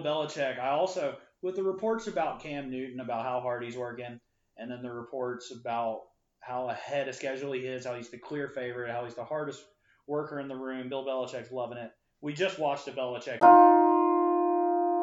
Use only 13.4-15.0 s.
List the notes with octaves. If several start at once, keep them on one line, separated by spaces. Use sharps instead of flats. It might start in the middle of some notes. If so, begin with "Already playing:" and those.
D#4 F4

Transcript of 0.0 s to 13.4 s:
Belichick, I also, with the reports about Cam Newton, about how hard he's working, and then the reports about how ahead of schedule he is, how he's the clear favorite, how he's the hardest worker in the room. Bill Belichick's loving it. We just watched a Belichick